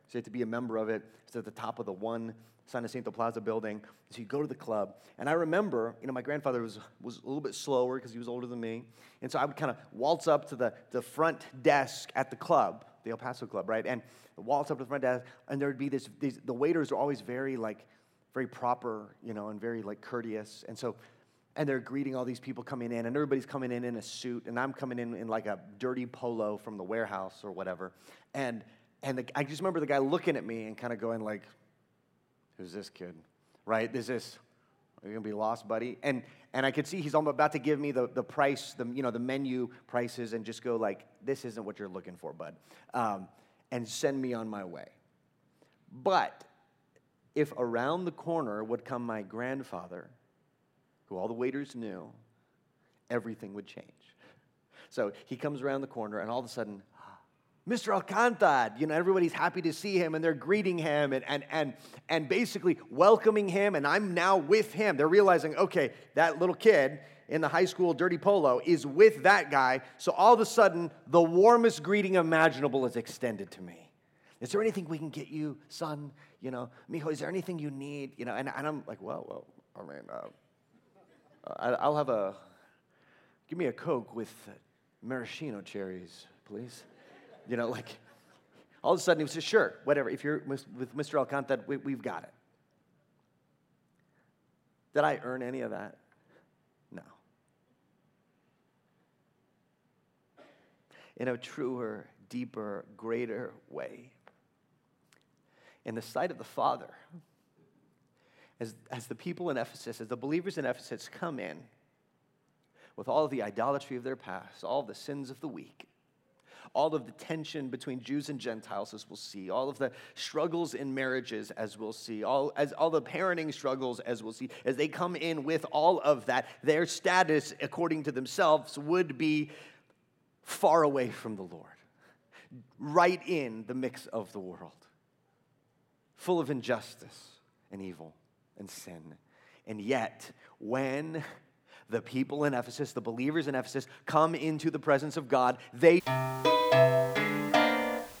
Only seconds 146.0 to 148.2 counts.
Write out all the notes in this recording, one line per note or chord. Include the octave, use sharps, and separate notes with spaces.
C3
D#4 B4
C3 E5
D3 G#3
A#3 B3 D4 C5 D#5 F5